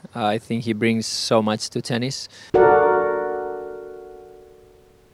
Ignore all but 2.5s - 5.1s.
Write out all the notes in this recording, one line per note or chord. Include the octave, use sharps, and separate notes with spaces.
F#4 A4 A#4 D5 F#5